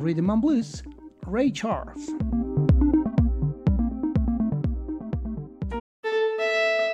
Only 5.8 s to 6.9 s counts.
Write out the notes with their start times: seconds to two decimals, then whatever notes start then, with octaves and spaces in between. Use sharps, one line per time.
6.04 A4
6.39 E5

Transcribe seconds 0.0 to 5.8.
rhythm and blues... ...Ray Charles.